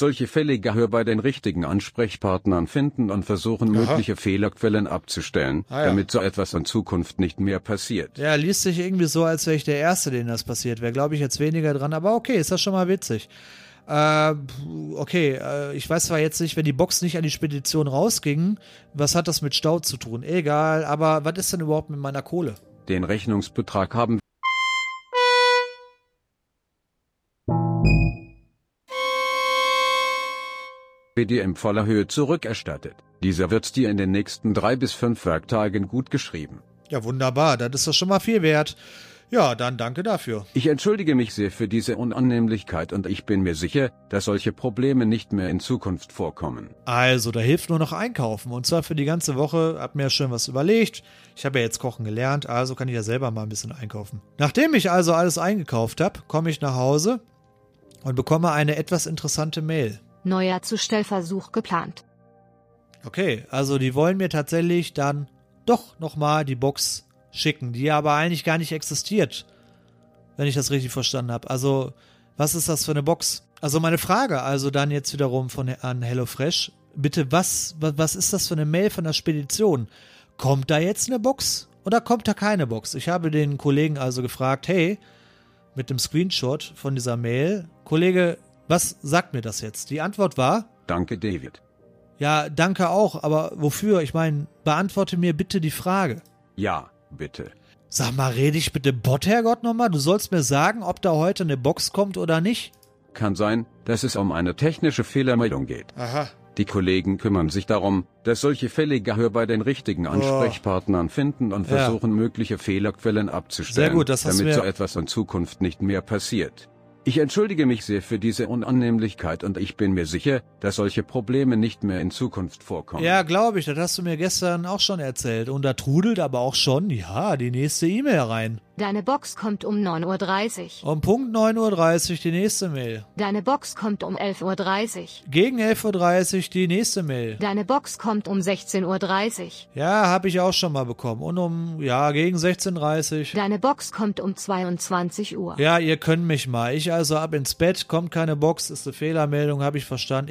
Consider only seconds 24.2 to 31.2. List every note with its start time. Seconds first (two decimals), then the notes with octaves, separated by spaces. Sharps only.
24.44 C6
25.14 B4
27.48 A#2 E3
27.83 G#1 D#7
28.91 C5 C#6